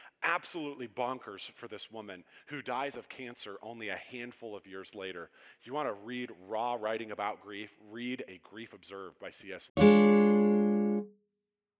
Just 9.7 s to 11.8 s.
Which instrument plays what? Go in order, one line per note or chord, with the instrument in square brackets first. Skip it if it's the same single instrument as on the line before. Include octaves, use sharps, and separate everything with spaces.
[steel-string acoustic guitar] G#3 D4 F4 C#5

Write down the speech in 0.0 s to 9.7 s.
Absolutely bonkers for this woman who dies of cancer only a handful of years later. If you want to read raw writing about grief, read A Grief Observed by C.S.